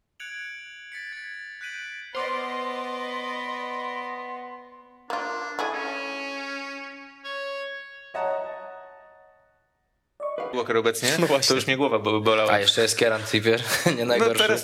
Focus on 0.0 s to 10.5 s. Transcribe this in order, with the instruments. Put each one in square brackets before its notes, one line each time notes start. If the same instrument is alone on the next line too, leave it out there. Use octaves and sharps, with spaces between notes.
[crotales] F#6 G#6 C#7 D7 F7 F#7
A6 B6 C#7
G#6 A6
F#6 G6 B6 D7 D#7 F#7
[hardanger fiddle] B3 [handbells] C5 D6 [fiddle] D5 D#5 [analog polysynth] C6
[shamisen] A#3 F4 [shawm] D4
[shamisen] A3 E4 G#4 [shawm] G#5
[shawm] C#4
C#5
[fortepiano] C#5 D#5 F#5 A5 A#5
[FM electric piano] D5 D#5 C#6
[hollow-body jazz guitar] B4 F5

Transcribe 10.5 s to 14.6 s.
Walker obecnie, No właśnie. to już mnie głowa bo bolała. A jeszcze jest Kieran Trippier, nie No najgorszy. teraz